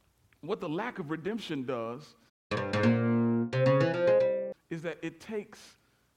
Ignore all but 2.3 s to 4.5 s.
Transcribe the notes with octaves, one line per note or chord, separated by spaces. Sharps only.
G#2
G2
G#2
A#2
C3
C#3
E3
F3
G#3
G3